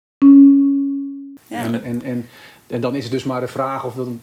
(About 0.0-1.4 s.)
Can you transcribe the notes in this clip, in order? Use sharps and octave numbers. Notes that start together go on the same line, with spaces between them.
C#4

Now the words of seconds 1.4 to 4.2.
En, en, en, en dan is het dus maar de vraag of dat,